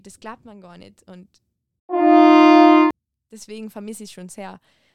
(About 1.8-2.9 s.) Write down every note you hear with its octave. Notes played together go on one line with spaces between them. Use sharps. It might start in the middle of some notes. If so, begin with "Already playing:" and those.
D#4 F4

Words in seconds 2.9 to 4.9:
deswegen vermisse ich es schon sehr.